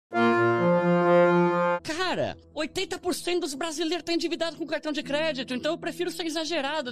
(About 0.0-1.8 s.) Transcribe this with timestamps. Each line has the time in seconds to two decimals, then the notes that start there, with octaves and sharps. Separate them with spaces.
0.13 A#2 F4
0.36 A#2
0.59 F3
0.81 F3
1.05 F3
1.27 F3
1.50 F3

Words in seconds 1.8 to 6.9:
Cara, 80% dos brasileiros estão endividados com cartão de crédito, então eu prefiro ser exagerado,